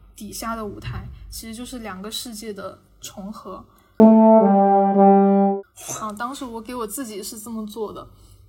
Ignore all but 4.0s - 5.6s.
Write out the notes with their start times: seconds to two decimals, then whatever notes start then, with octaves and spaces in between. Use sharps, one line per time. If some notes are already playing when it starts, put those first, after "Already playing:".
Already playing: A3
4.40 G3
4.93 G3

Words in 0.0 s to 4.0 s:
底下的舞台，其实就是两个世界的重合。